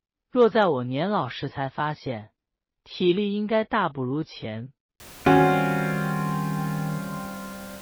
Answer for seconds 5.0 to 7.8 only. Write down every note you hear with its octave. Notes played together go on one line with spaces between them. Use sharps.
D#3 G3 C4 C#4 F4 F#4